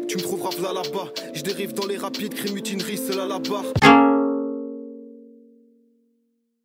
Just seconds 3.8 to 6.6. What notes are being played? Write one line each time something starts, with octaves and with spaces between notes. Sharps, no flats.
A#3 C#4 G#4 A4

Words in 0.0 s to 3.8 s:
Tu me trouveras là là-bas. Je dérive dans les rapides, crime mutinerie, seul à la barre.